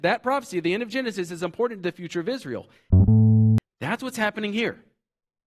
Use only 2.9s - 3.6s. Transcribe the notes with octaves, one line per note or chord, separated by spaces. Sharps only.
F#2
G2
A2